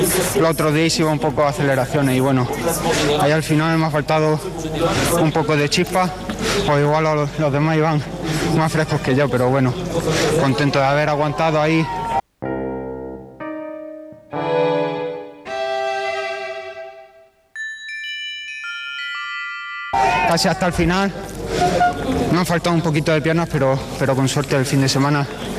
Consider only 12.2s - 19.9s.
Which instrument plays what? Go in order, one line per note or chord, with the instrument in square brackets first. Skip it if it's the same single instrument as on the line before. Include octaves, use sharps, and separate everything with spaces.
[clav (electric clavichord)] C2 A#4
D#4 D5
[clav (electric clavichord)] D3 E3 [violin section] D4 G#4 B4
[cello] G4 E5
[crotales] A6
D7
F#7
D#7
F6
B6
D6